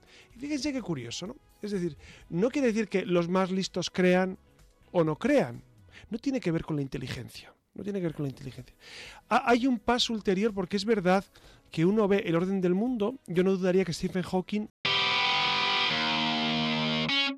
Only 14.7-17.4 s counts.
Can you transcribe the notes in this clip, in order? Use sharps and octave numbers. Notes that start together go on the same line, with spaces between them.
B3 G4
D#2
C#4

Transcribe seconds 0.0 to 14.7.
Y fíjense qué curioso, ¿no? Es decir, no quiere decir que los más listos crean o no crean. No tiene que ver con la inteligencia. No tiene que ver con la inteligencia. Hay un paso ulterior porque es verdad que uno ve el orden del mundo. Yo no dudaría que Stephen Hawking